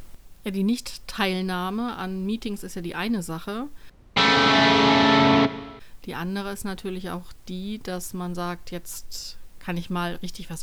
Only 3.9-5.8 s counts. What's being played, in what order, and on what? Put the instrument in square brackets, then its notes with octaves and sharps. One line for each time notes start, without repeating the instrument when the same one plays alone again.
[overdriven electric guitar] C#3 A3